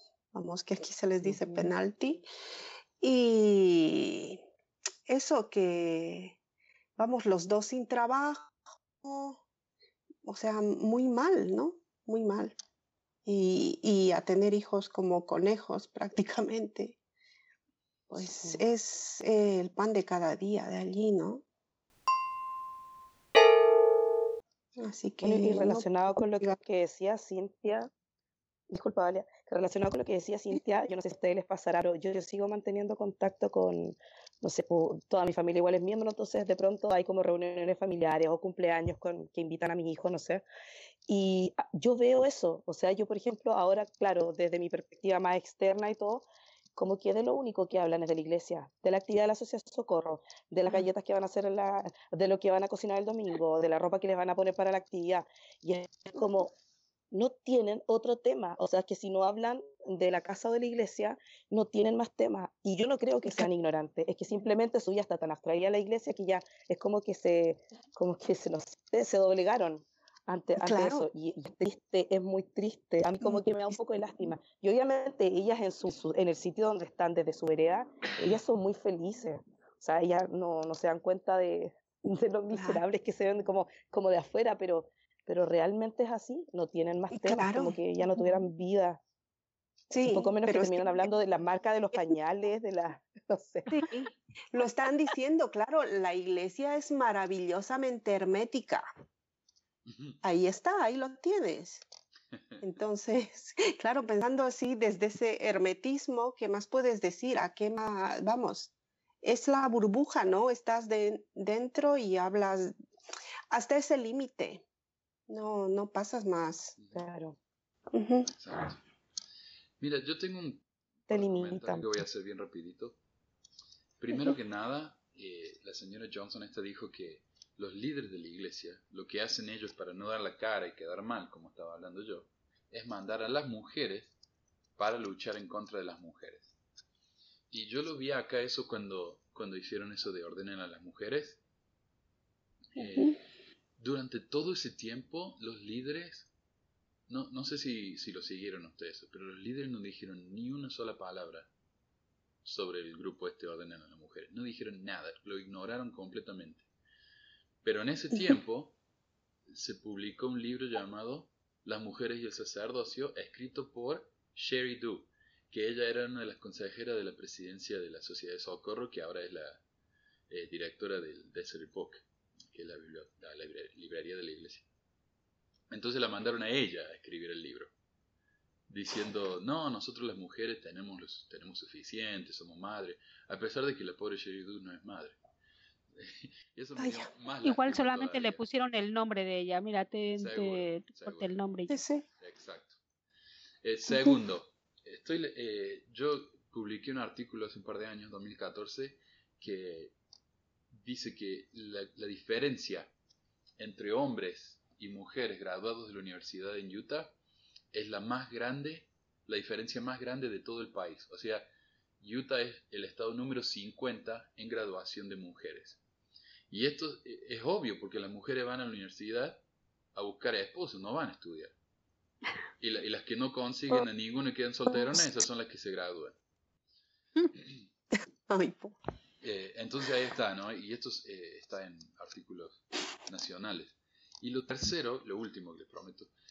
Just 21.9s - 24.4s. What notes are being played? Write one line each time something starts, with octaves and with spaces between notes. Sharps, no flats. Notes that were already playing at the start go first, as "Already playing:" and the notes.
C6
A4 A#4 C5 E5 G#5 A5